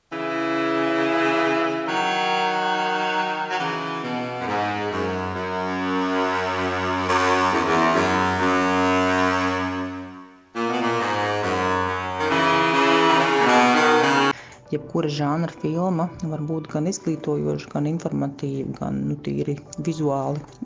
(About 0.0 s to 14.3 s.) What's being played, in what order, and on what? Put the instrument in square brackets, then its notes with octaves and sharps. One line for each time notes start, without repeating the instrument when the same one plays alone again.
[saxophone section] C#3 E3
D#3 F#3
F#3
C#3 E3
B2
F#2
G#2
F#2
F#2
F#2
E2
E2
F#2
F#2
A#2
B2
A#2
G#2
F#2
F#2
D#3
C#3 E3
C#3 E3
D#3
C#3
A#2
B2
B2 D#3
C#3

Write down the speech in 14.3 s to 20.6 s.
jebkura žanra filma var būt gan izglītojoša, gan informatīva, gan nu, tīri vizuāli